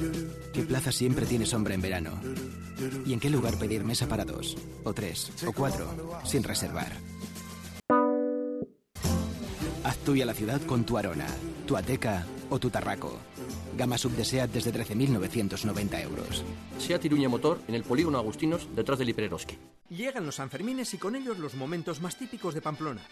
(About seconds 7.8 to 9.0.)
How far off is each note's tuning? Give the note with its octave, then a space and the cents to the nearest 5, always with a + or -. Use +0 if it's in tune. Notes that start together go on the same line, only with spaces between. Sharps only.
B3 +0 D4 +0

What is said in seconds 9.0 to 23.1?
Haz tuya la ciudad con tu Arona, tu Ateca o tu Tarraco. Gama sub de SEAT desde 13.990 euros. SEAT Iruña Motor en el polígono Agustinos, detrás del Hipereroski. Llegan los Sanfermines y con ellos los momentos más típicos de Pamplona.